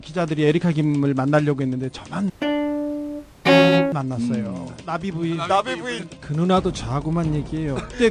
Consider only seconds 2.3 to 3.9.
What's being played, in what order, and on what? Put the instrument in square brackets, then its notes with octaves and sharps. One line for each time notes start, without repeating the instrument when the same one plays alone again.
[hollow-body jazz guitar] D4 D5
[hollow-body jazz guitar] E3 F3 F#4 [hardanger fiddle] C#4